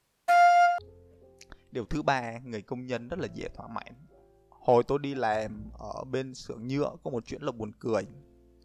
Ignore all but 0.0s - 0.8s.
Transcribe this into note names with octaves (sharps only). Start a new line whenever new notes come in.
F5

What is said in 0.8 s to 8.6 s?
điều thứ ba, người công nhân rất là dễ thỏa mãn. Hồi tôi đi làm ở bên xưởng nhựa, có một chuyện là buồn cười.